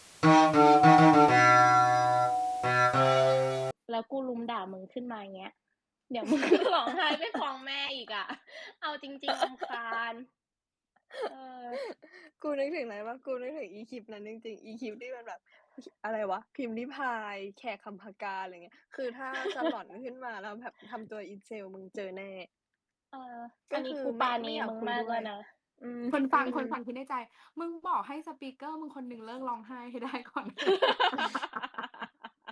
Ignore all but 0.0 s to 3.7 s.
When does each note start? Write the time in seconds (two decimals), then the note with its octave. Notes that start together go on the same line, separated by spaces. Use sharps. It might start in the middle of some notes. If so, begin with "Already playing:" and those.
0.23 D#3
0.53 D3
0.83 D#3
0.98 D#3
1.13 D3
1.28 B2
2.63 B2
2.93 C3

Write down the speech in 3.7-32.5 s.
แล้วกูรุมด่ามึงขึ้นมาเงี้ยเดี๋ยวมึงร้องไห้ไปฟ้องแม่อีกอะเอาจริงๆรำคาญเออกูนึกถึงอะไรเปล่ากูนึกถึงอีคลิปนั้นจริงๆ อีคลิปที่มันแบบ อะไรวะพิมพ์ริพายแขกคำพกาอะไรเงี้ย คือถ้าสลอนขึ้นมาแล้วแบบทำตัว incel มึงเจอแน่ เออก็อันนี้คือกูไม่ปราไม่ณีอยากมึงคุยมากด้แล้ววยนะอืมคนฟังอืคนมฟังคิดในใจมึงบอกให้สปีกเกอร์มึงคนหนึ่งเลิกร้องไห้ให้ได้ก่อน